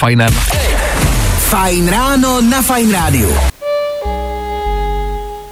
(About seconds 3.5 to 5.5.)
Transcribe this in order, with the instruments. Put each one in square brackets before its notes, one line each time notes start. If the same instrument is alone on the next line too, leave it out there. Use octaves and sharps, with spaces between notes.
[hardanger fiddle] D5
[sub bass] B1 [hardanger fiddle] G#4
[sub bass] G1